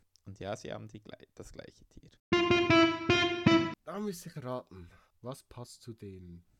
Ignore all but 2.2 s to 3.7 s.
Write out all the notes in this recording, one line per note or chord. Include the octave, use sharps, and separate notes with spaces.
F4
F4
E4
F4
E4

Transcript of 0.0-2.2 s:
Und ja, sie haben die, glei- das gleiche Tier.